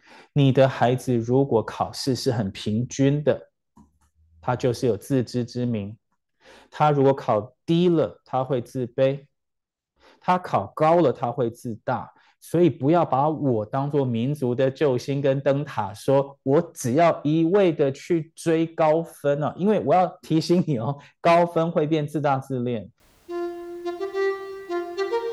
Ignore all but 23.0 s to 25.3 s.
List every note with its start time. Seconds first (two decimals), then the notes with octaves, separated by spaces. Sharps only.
23.28 F4
23.84 F4
23.99 G4
24.12 G4
24.69 F4
24.97 G4
25.11 A#4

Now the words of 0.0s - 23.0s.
你的孩子如果考试是很平均的，他就是有自知之明；他如果考低了，他会自卑；他考高了，他会自大。所以不要把我当做民族的救星跟灯塔，说我只要一味的去追高分啊，因为我要提醒你哦，高分会变自大自恋。